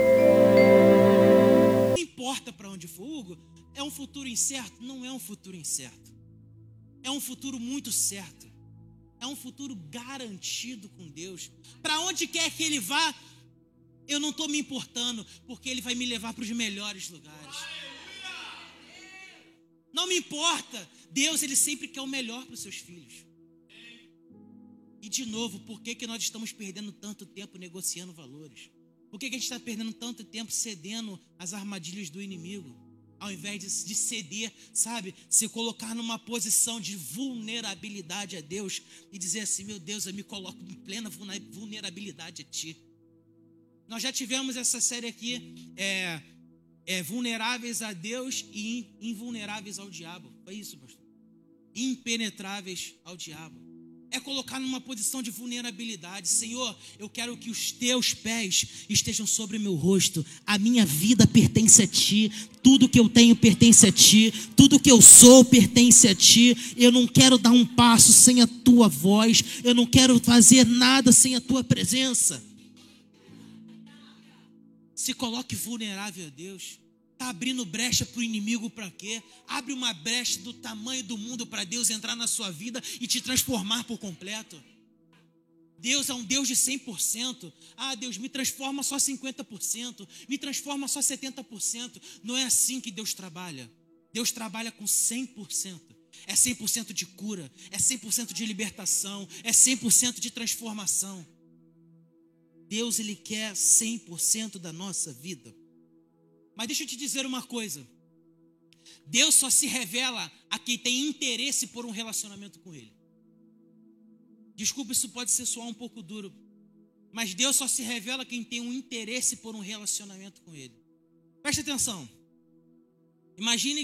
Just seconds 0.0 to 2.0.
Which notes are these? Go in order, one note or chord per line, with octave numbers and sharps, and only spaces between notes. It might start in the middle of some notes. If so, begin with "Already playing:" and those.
Already playing: A2 G3 C4 E4 C5
D5
C5